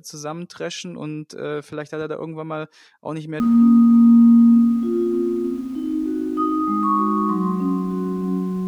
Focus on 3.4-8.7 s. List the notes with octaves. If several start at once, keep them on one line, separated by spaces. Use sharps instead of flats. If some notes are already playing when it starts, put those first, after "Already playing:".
Already playing: A#3 D#6
C#4
A#3
C#4
C4
F4
C4
C4
D#4
F#4
D#4 D#6
G#3
C#6
F#4
F#3 C6
C#4
F#4
F#3